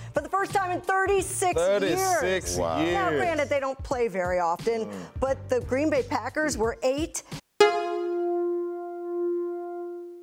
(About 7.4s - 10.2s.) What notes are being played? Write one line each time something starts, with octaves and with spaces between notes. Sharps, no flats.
F4 G#4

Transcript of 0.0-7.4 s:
For the first time in 36, 36 years. Wow. Now, granted, they don't play very often, mm. but the Green Bay Packers were 8